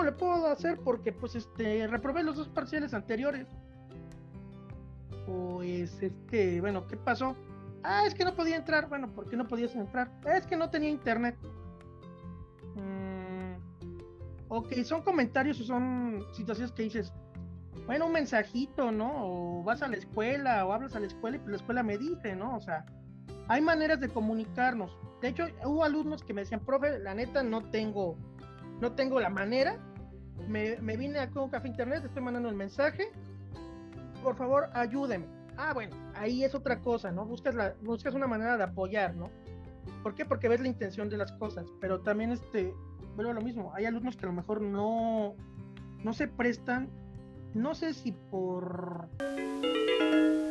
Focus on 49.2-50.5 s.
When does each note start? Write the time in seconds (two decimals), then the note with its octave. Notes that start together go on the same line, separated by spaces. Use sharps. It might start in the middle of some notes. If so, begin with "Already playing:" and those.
Already playing: C#4 C#5
49.37 F#4 A4
49.63 D#4 B4
49.75 A4
49.88 F#4 A4 B4
50.00 D#4 D#5
50.12 D#4 D#5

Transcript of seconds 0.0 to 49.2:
le puedo hacer? Porque pues este reprobé los dos parciales anteriores. Pues este, bueno, ¿qué pasó? Ah, es que no podía entrar. Bueno, ¿por qué no podías entrar? Es que no tenía internet. Ok, son comentarios o son situaciones que dices, bueno, un mensajito, ¿no? O vas a la escuela o hablas a la escuela y pues la escuela me dice, ¿no? O sea, hay maneras de comunicarnos. De hecho, hubo alumnos que me decían, profe, la neta no tengo, no tengo la manera. Me, me vine a un café internet, estoy mandando el mensaje. Por favor, ayúdeme. Ah, bueno, ahí es otra cosa, ¿no? Buscas, la, buscas una manera de apoyar, ¿no? ¿Por qué? Porque ves la intención de las cosas. Pero también, este, bueno, lo mismo, hay alumnos que a lo mejor no, no se prestan no sé si por